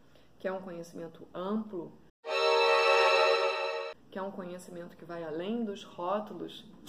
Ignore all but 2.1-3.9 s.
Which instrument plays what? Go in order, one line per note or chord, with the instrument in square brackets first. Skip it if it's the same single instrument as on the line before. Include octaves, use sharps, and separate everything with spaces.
[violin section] G4 A#4 C#5 D#5 A5 E6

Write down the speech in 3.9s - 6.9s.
que é um conhecimento que vai além dos rótulos,